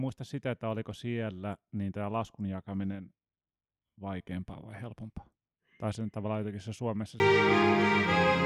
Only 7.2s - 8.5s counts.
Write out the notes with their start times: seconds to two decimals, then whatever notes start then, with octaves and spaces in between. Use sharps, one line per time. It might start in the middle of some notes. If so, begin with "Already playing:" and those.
Already playing: G#2 D#3 G4 A#4
7.48 F4 G#4
7.78 G4 A#4
8.07 F2 C#3 F3 G#4 C5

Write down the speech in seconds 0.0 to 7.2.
muista sitä, että oliko siellä niin tämä laskun jakaminen vaikeampaa vai helpompaa. Tai sen tavallaan jotenkin se Suomessa